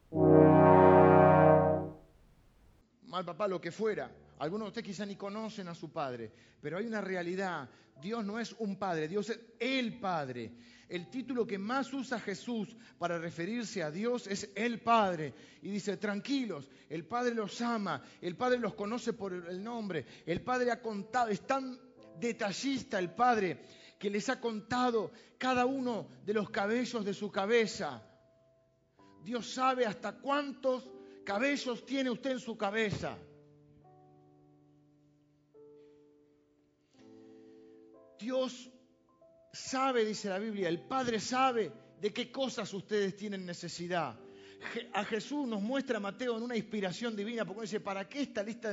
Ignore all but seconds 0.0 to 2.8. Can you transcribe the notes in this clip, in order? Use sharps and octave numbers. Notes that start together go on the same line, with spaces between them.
F#2 D#3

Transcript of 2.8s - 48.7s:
mal papá, lo que fuera. Algunos de ustedes quizá ni conocen a su padre, pero hay una realidad. Dios no es un padre, Dios es el Padre. El título que más usa Jesús para referirse a Dios es el Padre. Y dice, tranquilos, el Padre los ama, el Padre los conoce por el nombre, el Padre ha contado, es tan detallista el Padre que les ha contado cada uno de los cabellos de su cabeza. Dios sabe hasta cuántos cabellos tiene usted en su cabeza. Dios sabe, dice la Biblia, el Padre sabe de qué cosas ustedes tienen necesidad. A Jesús nos muestra Mateo en una inspiración divina, porque dice, ¿para qué esta lista